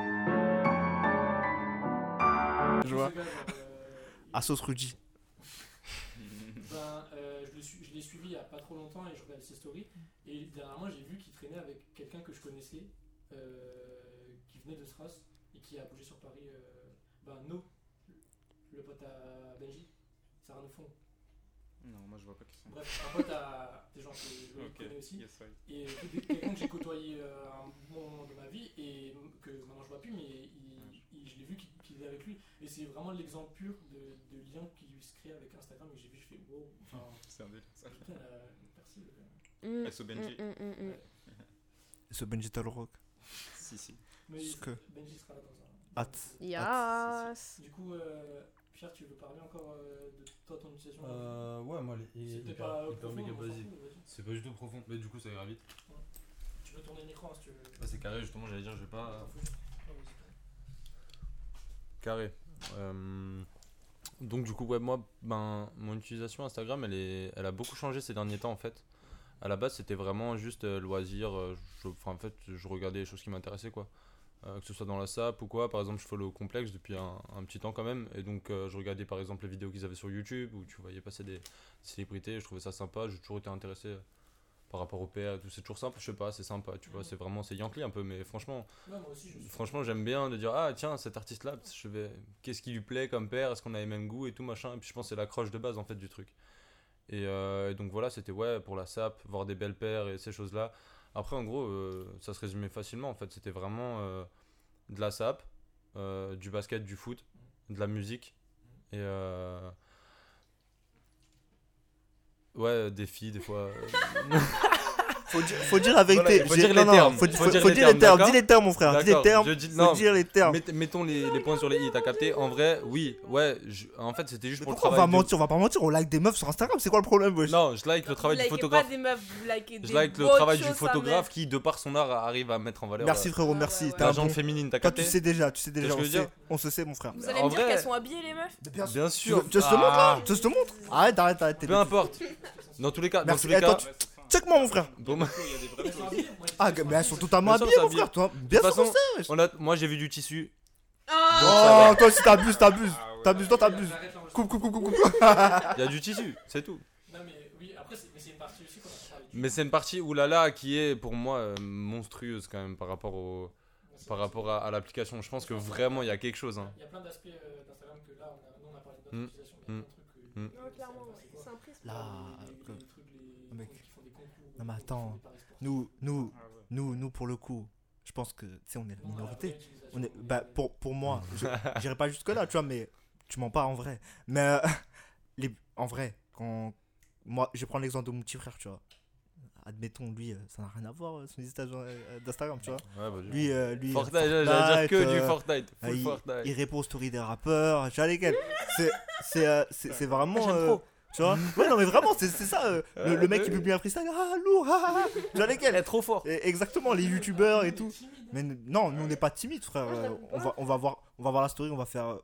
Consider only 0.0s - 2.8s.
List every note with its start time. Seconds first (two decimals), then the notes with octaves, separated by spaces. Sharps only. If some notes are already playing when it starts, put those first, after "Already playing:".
Already playing: G#2 A5 A6
0.26 F3 A3 C#4
0.65 F2 C#6 C#7
1.03 C#3 G#3 D4 A5 A6
1.42 G#2 B5 B6
1.82 F3 B3 D4
2.20 D2 D6 D7
2.59 D3 F#3 A3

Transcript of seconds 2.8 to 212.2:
je vois. Euh, Assos Rudy. Ben, euh, je, l'ai suivi il y a pas trop longtemps et je regardais ses stories. Et dernièrement, j'ai vu qu'il traînait avec quelqu'un que je connaissais, euh, qui venait de Stras et qui a bougé sur Paris. Euh, ben, No, le pote à Benji, Sarah Fond. Non, moi je vois pas qui c'est. Bref, un pote à des gens que Ok, connaît aussi. yes. Et que- quelqu'un que j'ai côtoyé euh, à un bon moment de ma vie et que maintenant je vois plus, mais il- il- je l'ai vu qu'il est avec lui. Et c'est vraiment l'exemple pur de, de lien qui se crée avec Instagram. Et j'ai vu, je fais wow. Enfin, C'est un délire ça. putain, euh, merci. le gars. Mm, SO Benji. mm, mm, mm, Benji Rock. Si, si. Mais Benji sera là dans un. Hâte. Yes. Du coup, euh, Pierre, tu veux parler encore euh, de toi, ton utilisation Euh, ouais, moi, les C'était pas hyper profond, méga basique. C'est pas du tout profond, mais du coup, ça ira vite. Tu peux tourner l'écran si tu veux. Bah, c'est carré, justement, j'allais dire, je vais pas. Carré. Euh, donc du coup, ouais, moi, ben, mon utilisation Instagram, elle, est, elle a beaucoup changé ces derniers temps en fait. À la base, c'était vraiment juste euh, loisir. euh, je- en fait, je regardais les choses qui m'intéressaient quoi. Euh, que ce soit dans la SAP ou quoi. Par exemple, je follow Complexe depuis un, un petit temps quand même. Et donc, euh, je regardais par exemple les vidéos qu'ils avaient sur YouTube où tu voyais passer des célébrités. Je trouvais ça sympa. J'ai toujours été intéressé par rapport au PR et tout. C'est toujours simple, je sais pas, c'est sympa. Tu vois, c'est vraiment, c'est Yankee un peu. Mais franchement, Ouais, moi aussi, je suis. Franchement, j'aime bien de dire ah tiens cet artiste là, je vais qu'est-ce qui lui plaît comme père, est-ce qu'on a les mêmes goûts et tout machin. Et puis je pense que c'est l'accroche de base en fait du truc. Et, euh, et donc voilà, c'était ouais pour la sap, voir des belles paires et ces choses là. Après en gros, euh, ça se résumait facilement en fait. C'était vraiment euh, de la sap, euh, du basket, du foot, de la musique et ouais des filles des fois. Faut dire, faut dire la vérité. Voilà, faut dire les non, non, termes. Faut, Faut faut- dire faut les dire les termes, Dis les termes, mon frère. Dis les termes. je dis- Faut non. dire les termes. Mett- mettons les, les points sur les i, t'as capté? En vrai, oui, ouais, je- en fait c'était juste Mais pour le pourquoi on travail. va de- mentir? On va pas mentir. On like des meufs sur Instagram. C'est quoi le problème, wesh? Non, je like le travail Vous du photographe. pas des meufs, vous likez des Je like le travail du photographe qui, de par son art, arrive à mettre en valeur Merci euh, frérot, merci. la un féminine, t'as Toi, tu capté sais déjà. Tu sais déjà. On se sait, mon frère. Vous allez me dire qu'elles sont habillées, les meufs? Bien sûr. Je te montre Ah, je te montre? Arrête, arrête, arrête. t'es Peu importe. Dans tous les cas, dans Merci. tous les Eh, toi, cas. Tu- Check-moi, mon frère. bon, moi, Ah, mais elles sont totalement habillées, mon frère. Toi, bien De sûr on a, moi j'ai vu du tissu. Ah Oh, toi aussi t'abuses, t'abuses. Ah ouais. T'abuses, toi t'abuses. Coupe, coupe, coupe, coupe, coupe. Il y a du tissu, c'est tout. Non, mais oui, après, c'est mais c'est une partie aussi qu'on a Mais c'est une partie oulala qui est pour moi euh, monstrueuse quand même par rapport au, par rapport à, à l'application. Je pense que vraiment il y a quelque chose. Hein. Il y a plein d'aspects euh, d'Instagram que là, on a, nous, on a parlé de Mm. notre utilisation, mais il y a plein de trucs que. Ouais, clairement, c'est- un prisme. Là, les, les, que- les trucs, les, mec. qui font des concours. Non, mais attends. Nous, nous, nous, nous, pour le coup, je pense que, tu sais, on est la minorité. On est, bah, pour, pour moi, je- j'irai pas jusque là, tu vois, mais tu mens pas en vrai. Mais euh, les, en vrai, quand moi, je prends l'exemple de mon petit frère, tu vois. Admettons, lui, euh, ça n'a rien à voir, euh, son usage d'Instagram, tu vois. Ouais, vas-y. Lui, euh, lui, Fortnite, j'allais dire que du Fortnite. Full il, Fortnite. il répond aux stories des rappeurs, tu vois lesquels. C'est, c'est, c'est, c'est vraiment. Tu vois Ouais, non, mais vraiment, c'est, c'est ça. euh, le, le mec qui ouais. publie un freestyle, ah, lourd, ah, ah, ah. Tu vois lesquels Elle est trop fort. Et Exactement, les youtubeurs et tout. Mais non, nous on n'est pas timides, frère. Euh, on, va, on, va voir, on va voir la story, on va faire euh,